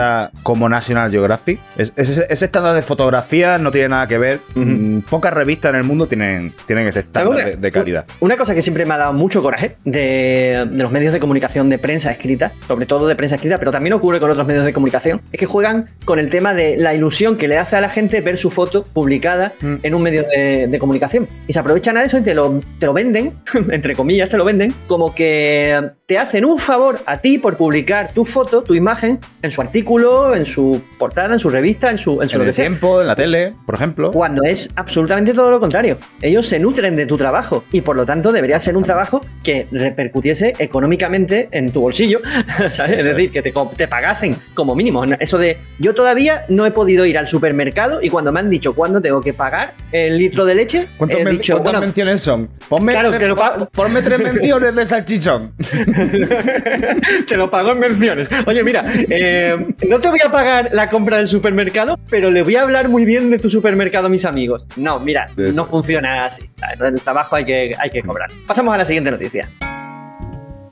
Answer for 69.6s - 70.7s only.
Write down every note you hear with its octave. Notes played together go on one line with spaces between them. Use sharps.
D3 A#3 C#4 D#4
G#1 F4
D3
G2